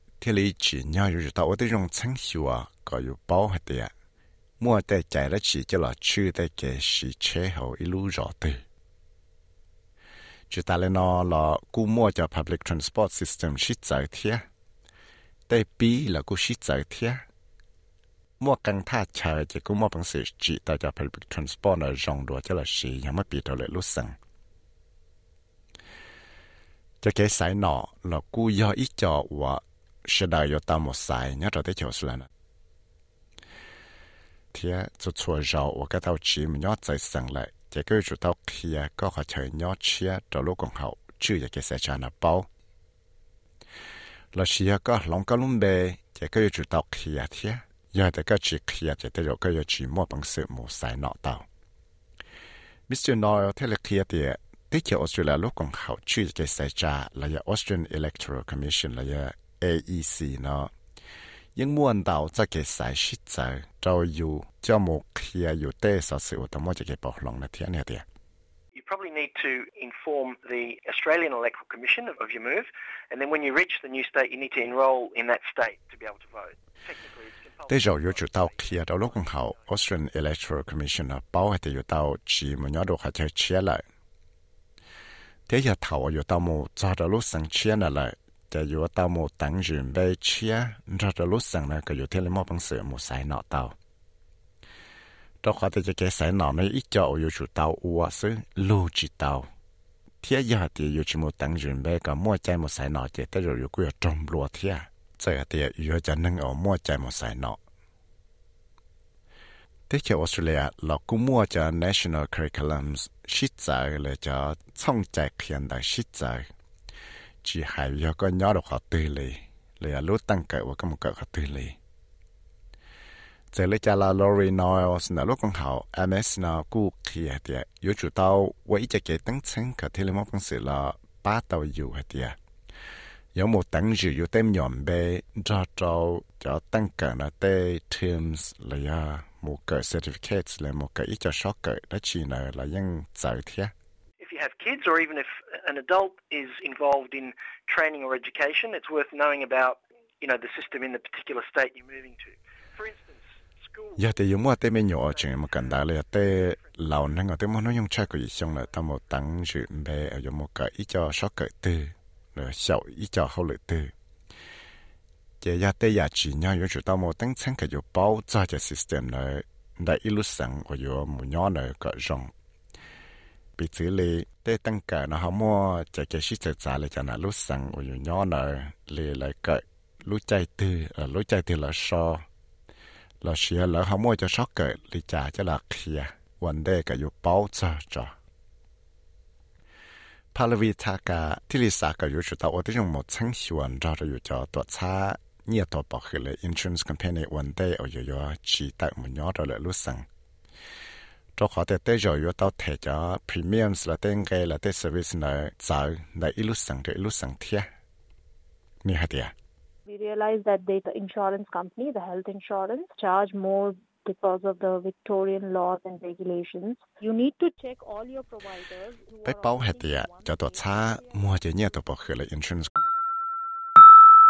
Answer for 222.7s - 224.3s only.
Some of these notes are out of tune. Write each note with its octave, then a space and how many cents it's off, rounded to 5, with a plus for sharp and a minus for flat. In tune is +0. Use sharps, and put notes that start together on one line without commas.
E6 +35
E6 +0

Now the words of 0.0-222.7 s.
thì lý chỉ nhau rồi tao ở đây trong sáng hiệu à cóอยู่包hết đấy mua tay chạy đó chỉ cho là chữ tay cái sĩ chế hậu ít lúc rõ từ chỉ ta lên nó là cú mua cho public transport system shit giải thiệt tay bi là cú shit giải thiệt mua căng tha chờ chỉ cú mua bằng sự chỉ ta cho public transport là rong đùa cho là gì nhà mất bị đầu lại lúc sẵn cho cái sải nọ là cú do ít cho và sẽ đợi cho ta một sải nhớ rồi tới chỗ xưa nè thì cho chùa rau và cái tàu chỉ mình nhớ chạy sẵn lại chỉ cái chủ tao khi có họ chơi nhớ chia rồi lúc còn hậu chưa cái sẽ trả nó bao là xia có lòng có lung bề chỉ cái chủ tao kia thì giờ thì cái chỉ khi chỉ tới rồi cái chỉ mua bằng sự mù sai nọ tao Mr. Noel thế là kia thì tí cho Australia lúc còn hậu chưa cái sẽ trả là Australian Electoral Commission là AEC nó nhưng muốn đào cho cái sai shit giờ trao yu cho một khi yu tê sở sự tao mua cho cái bảo lòng là thiên này đi You probably need to inform the Australian Electoral Commission of, of your move, and then when you reach the new state, you need to enrol in that state to be able to vote. Technically, it's compulsory. tới rồi yu chủ tao khi đâu lúc còn hậu Australian Electoral Commission nó bảo hay yu tao chỉ muốn nhớ được hay chơi chia lại thế giờ thầu yu tao mua cho đâu lúc sang chia lạiจะอ ยู่ตามหตั้งยืนไปเชียเราจะรู้สั่งนะก็อยู่ที่เลมอบังเสือหมูสายหนอเตาเราขอแต่จะแกสายหนอในอีจออยู่จุดเตาอัวซึ่งลูจิเตาเทียยาตีอยู่ชิมูตั้งยืนไปก็มั่วใจหมูสายหนอเจแต่เราอยู่กูจะจมรัวเทียเจอเตียอยู่จะนึ่งเอามั่วใจหมูสายหนอ ที่เจ้าออสเตรเลียเรากูมั่วจะ national curriculums ชิดใจเลยจะช่องใจเขียนได้ชิดใจ chỉ hài do có nhỏ được họ tư lì lì à lúc tăng cỡ và có một cỡ họ tư lì giờ lấy cha là Lori Niles là lúc con hậu MS là cú kia thì yếu chủ tàu với cho cái tăng chân cả thì một con sự là ba tàu dù hết thì có một tăng dự yếu tem nhọn bê cho cho cho tăng cỡ là tê terms là à một cỡ certificates là một cỡ ít cho sót cỡ đó chỉ là là những giải thiết you have kids, or even if an adult is involved in training or education, it's worth knowing about, you know, the system in the particular state you're moving to. For instance, school. giờ thì dùng mua tên mình nhỏ chuyện mà cần đại là tên lão năng ở tên mà nó dùng trái của xong là tao một tăng dự bé ở dùng một cái ít cho sáu cái tư rồi sáu ít cho hậu lệ tư giờ giờ tên giờ chỉ nhau dùng chủ tao một tăng sáng cái dùng bao cho cái system này đại ít lúc sáng ở dùng một nhỏ này có rong bị xử lý để tăng cả nó không mua chạy cái xích chạy xả lại cho nó lúc sẵn ở dù nhỏ nở lì lại cậy lúc chạy từ ở lúc chạy từ là so là xìa lỡ không mua cho sót cậy lì trả cho là khía vấn đề cả dù bao giờ cho Paul vi ta cả thì lì xả cả dù chúng ta ở đây dùng một ra rồi cho tuột xa nhiều tổ bảo khởi lại insurance company vấn đề ở dù chi tại một nhỏ rồi lại lúc sẵn cho họ để tới rồi tao thể cho premiums là tên cái là tên service là giờ là ít lúc sang để lúc sang thiệt ni hạt We realized that the insurance company, the health insurance, charge more because of the Victorian laws and regulations. You need to check all your providers. Bé bảo hết tiệt, cho tổ cha mua cho nhiều tổ bảo hiểm là insurance